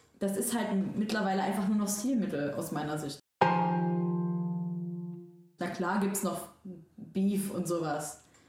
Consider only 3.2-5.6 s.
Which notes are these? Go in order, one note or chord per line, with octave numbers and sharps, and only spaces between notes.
D#3 F3 G4 C5 G#5 A#5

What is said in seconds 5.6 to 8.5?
Na klar gibt es noch Beef und sowas,